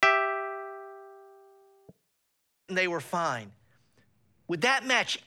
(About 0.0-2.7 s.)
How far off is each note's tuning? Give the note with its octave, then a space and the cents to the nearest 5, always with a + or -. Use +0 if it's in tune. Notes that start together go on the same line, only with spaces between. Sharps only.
G4 +0 E5 +0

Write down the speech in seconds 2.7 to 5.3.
and they were fine. Would that match